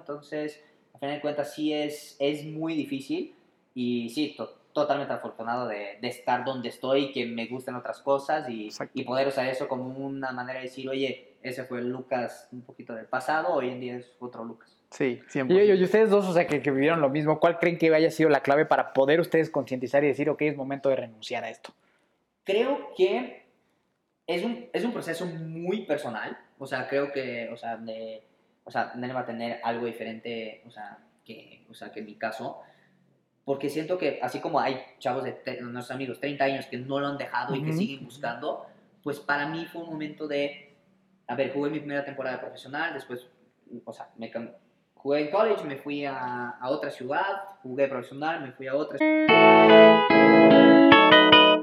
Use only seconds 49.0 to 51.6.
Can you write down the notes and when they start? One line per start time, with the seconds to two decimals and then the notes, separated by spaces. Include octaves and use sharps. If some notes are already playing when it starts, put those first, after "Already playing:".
Already playing: D#4
49.29 A2 E3 A3 F#4 A4
49.69 G#4 B4
50.10 D#2 C#3 E3 A3 E4 G#4
50.51 C#4 E4
50.91 F#3 A3 D#4 A4 C#5
51.12 B4 D#5
51.32 B4 D#5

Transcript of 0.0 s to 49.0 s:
Entonces, a final de cuentas, sí es, es muy difícil y sí, to- totalmente afortunado de, de estar donde estoy, que me gusten otras cosas y, y poder usar eso como una manera de decir, oye, ese fue el Lucas un poquito del pasado, hoy en día es otro Lucas. Sí, Y, siempre. y- y ustedes dos, o sea, que, que vivieron lo mismo, ¿cuál creen que haya sido la clave para poder ustedes concientizar y decir, ok, es momento de renunciar a esto? Creo que es un, es un proceso muy personal, o sea, creo que, o sea, de, o sea, nadie va a tener algo diferente, o sea, que, o sea, que en mi caso, porque siento que así como hay chavos de nuestros amigos 30 años que no lo han dejado y que siguen buscando, pues para mí fue un momento de, a ver, jugué mi primera temporada profesional, después, o sea, me jugué en college, me fui a, a otra ciudad, jugué profesional, me fui a otra